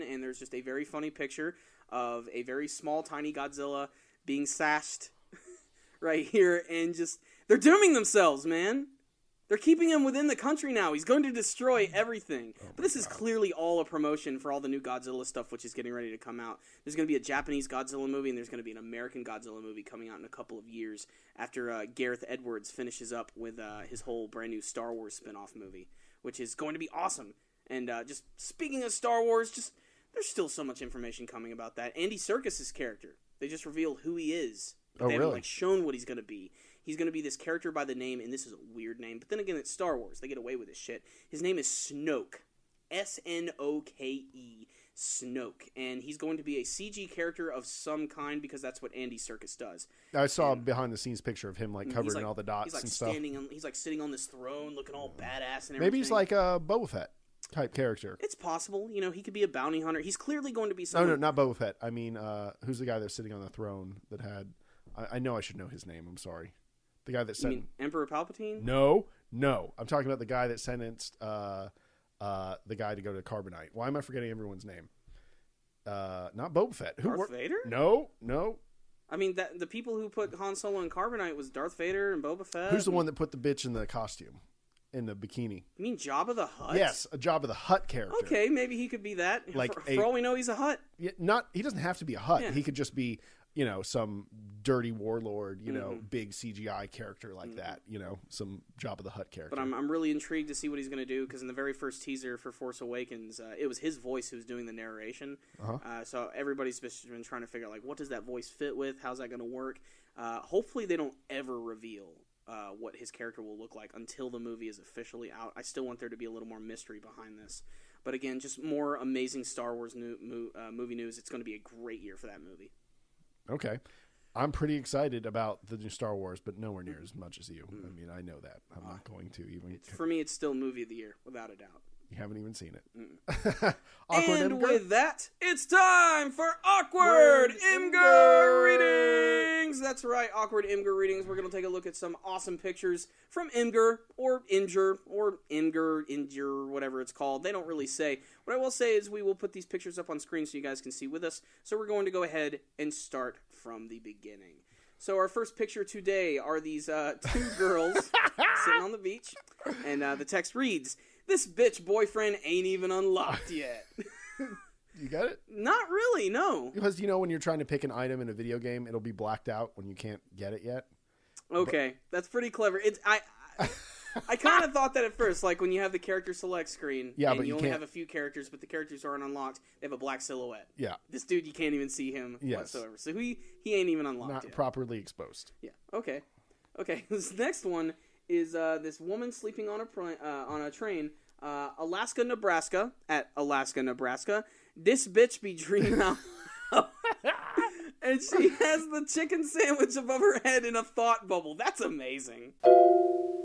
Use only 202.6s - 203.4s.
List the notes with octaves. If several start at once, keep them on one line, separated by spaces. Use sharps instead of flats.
F4 F#4 B4 D#5 F5